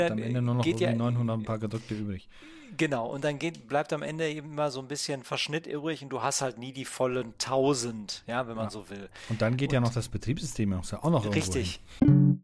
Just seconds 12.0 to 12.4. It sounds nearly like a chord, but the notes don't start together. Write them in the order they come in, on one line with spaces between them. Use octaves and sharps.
C4 D4 C#3 F#3